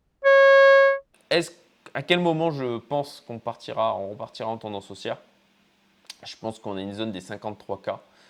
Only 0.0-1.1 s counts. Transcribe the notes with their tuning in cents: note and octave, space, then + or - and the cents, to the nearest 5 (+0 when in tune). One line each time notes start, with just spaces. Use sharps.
C#5 -20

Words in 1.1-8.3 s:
est à quel moment je pense qu'on partira, on repartira en tendance haussière? Je pense qu'on a une zone des 53K.